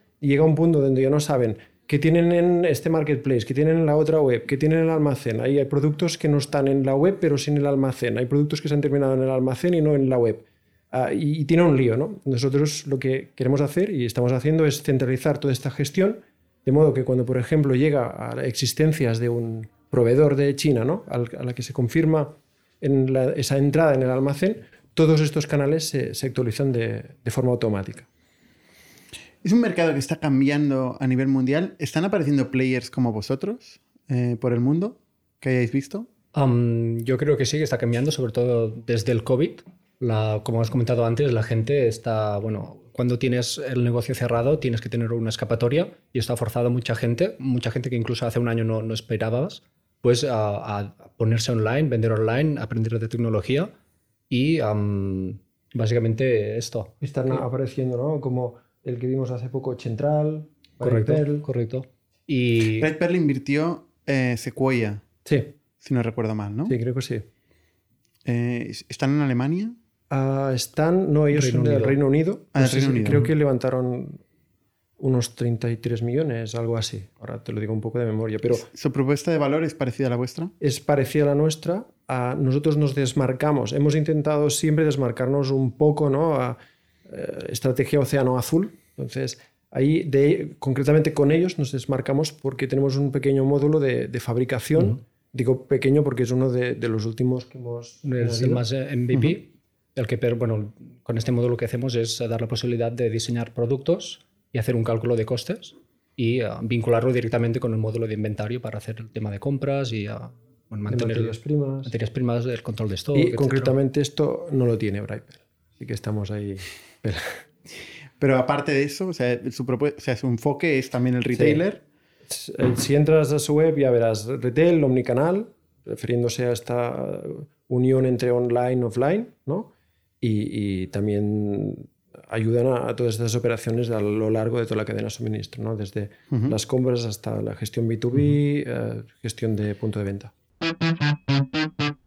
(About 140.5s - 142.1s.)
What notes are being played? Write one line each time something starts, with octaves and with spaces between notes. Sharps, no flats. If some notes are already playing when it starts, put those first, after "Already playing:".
E3
E3
D3
C#3
D#3
D3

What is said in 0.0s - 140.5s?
y llega un punto donde ya no saben qué tienen en este marketplace, qué tienen en la otra web, qué tienen en el almacén. Ahí hay productos que no están en la web pero sin el almacén. Hay productos que se han terminado en el almacén y no en la web. Ah, y, tiene un lío, ¿no? Nosotros lo que queremos hacer y estamos haciendo es centralizar toda esta gestión, de modo que cuando, por ejemplo, llega a existencias de un proveedor de China, ¿no? a la que se confirma en esa entrada en el almacén, todos estos canales se, actualizan de, forma automática. Es un mercado que está cambiando a nivel mundial. ¿Están apareciendo players como vosotros eh, por el mundo que hayáis visto? Um, yo creo que sí, que está cambiando, sobre todo desde el COVID. La, como has comentado antes, la gente está, bueno, cuando tienes el negocio cerrado tienes que tener una escapatoria y está forzado mucha gente, mucha gente que incluso hace un año no, no esperabas, pues a, a, ponerse online, vender online, aprender de tecnología y um, básicamente esto. Están apareciendo, ¿no? Como el que vimos hace poco, Central, correcto, Pearl. correcto. Y Red Pearl invirtió eh, Sequoia, Sí, si no recuerdo mal, ¿no? sí, creo que sí. Eh, ¿Están en Alemania? Ah, están, no, ellos Reino son del. Reino Unido. Ah, Reino si- Unido. Creo que levantaron unos 33 millones, algo así. Ahora te lo digo un poco de memoria, pero ¿Su propuesta de valor es parecida a la vuestra? es parecida a la nuestra. A nosotros nos desmarcamos. Hemos intentado siempre desmarcarnos un poco, ¿no? A, eh, estrategia Océano Azul. Entonces, ahí, de, concretamente con ellos, nos desmarcamos porque tenemos un pequeño módulo de, de fabricación. Digo pequeño porque es uno de, de los últimos que hemos. es el más MVP. El que, bueno, con este módulo que hacemos es dar la posibilidad de diseñar productos y hacer un cálculo de costes y ah, vincularlo directamente con el módulo de inventario para hacer el tema de compras y ah, bueno, mantener materias primas. materias primas, el control de stock. Y etcétera. concretamente esto no lo tiene Brightpearl. Así que estamos ahí. Pero- Pero aparte de eso, o sea, su, o sea, su enfoque es también el retailer. Eh, Si entras a su web ya verás retail, omnicanal, refiriéndose a esta unión entre online y offline, ¿no? Y, y también ayudan a, a todas estas operaciones a lo largo de toda la cadena de suministro, ¿no? Desde las compras hasta la gestión B2B, eh, gestión de punto de venta.